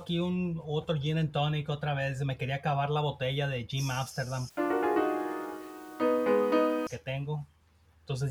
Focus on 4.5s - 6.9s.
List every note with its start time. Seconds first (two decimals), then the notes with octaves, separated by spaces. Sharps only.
4.57 D4 F4
4.70 F#4 A#4
4.83 F4 G#4
4.96 D#4 F#4
6.00 B3 D#4
6.26 G#3 B3
6.52 B3 D#4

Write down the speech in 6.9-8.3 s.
que tengo. Entonces